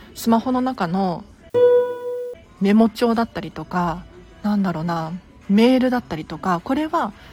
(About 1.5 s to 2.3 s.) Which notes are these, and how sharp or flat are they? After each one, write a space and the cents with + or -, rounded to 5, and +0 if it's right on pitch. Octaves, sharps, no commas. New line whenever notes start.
B4 -10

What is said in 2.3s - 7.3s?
メモ帳だったりとかなんだろうなメールだったりとかこれは